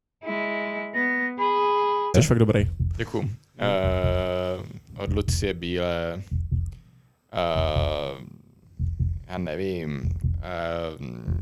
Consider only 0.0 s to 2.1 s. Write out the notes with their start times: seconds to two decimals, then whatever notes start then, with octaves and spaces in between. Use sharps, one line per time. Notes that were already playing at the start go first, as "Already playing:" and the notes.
0.23 G#3 E4
0.94 B3 A#6
1.39 G#4 B5